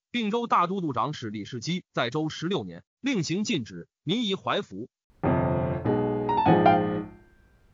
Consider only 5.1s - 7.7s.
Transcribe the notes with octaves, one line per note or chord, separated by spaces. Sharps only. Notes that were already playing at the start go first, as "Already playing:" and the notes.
G1 F2 C3
B1 B2 G#3
A#5
A5
A#1 G#2 F3 G#3 F#5 G#5
F5 G5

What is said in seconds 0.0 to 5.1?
并州大都督长史李世基在州十六年，令行禁止，民以怀服。